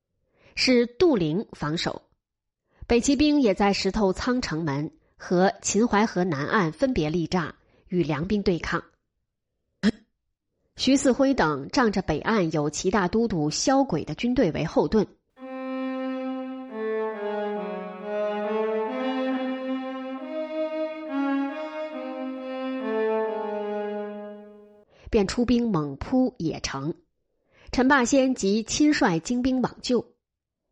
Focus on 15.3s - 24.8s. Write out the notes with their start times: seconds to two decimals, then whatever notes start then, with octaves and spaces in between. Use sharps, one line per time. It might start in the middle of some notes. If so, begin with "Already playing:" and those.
15.40 C4
16.71 A3
17.15 G#3
17.59 F#3
18.02 G#3
18.46 A3
18.89 C4
19.34 C4
20.21 D#4
21.09 C#4
21.52 D#4
21.96 C4
22.40 C4
22.83 A3
23.27 G#3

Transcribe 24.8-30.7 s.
便出兵猛扑野城。陈霸先即亲率精兵往救。